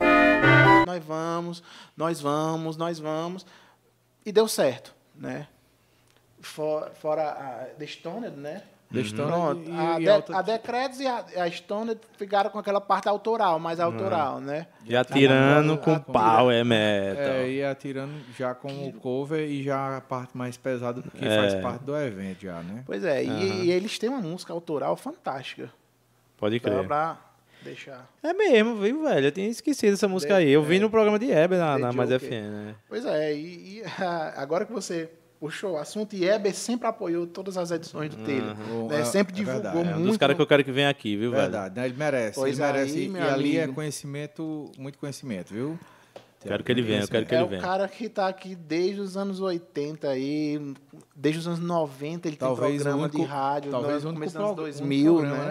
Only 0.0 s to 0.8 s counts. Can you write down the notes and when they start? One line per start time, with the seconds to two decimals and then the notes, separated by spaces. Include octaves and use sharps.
0.01 F3 G#3 B3 D4 F4 D#5
0.41 A2 C3 D4 D#4
0.65 G3 E4 B5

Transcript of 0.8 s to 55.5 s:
nós vamos, nós vamos, nós vamos. E deu certo, né? For, fora a The Stoned, né? The Stoned e, a, e de, a Decretos e a, a Stoned ficaram com aquela parte autoral, mais autoral, uhum. né? E atirando com a, pau, é metal. É, e atirando já com o cover e já a parte mais pesada, porque é. faz parte do evento já, né? Pois é, uhum. e, e, eles têm uma música autoral fantástica. Pode crer. Pra deixar. É mesmo, viu, velho? Eu tinha esquecido essa música de, aí. Eu é, vi no programa de Heber na, na Mais FM, né? Pois é, e, e agora que você puxou o assunto e Eber sempre apoiou todas as edições do uhum. Telha. Né? Sempre é divulgou verdade. muito. É um dos caras que eu quero que venha aqui, viu, verdade. velho? Verdade, ele merece. Pois ele merece. Aí, e ali é conhecimento, muito conhecimento, viu? Quero que ele venha, eu quero que é ele venha. É o cara que está aqui desde os anos 80 aí, desde os anos 90 ele talvez tem programa único, de rádio, talvez no começo dos anos 2000, programa, né?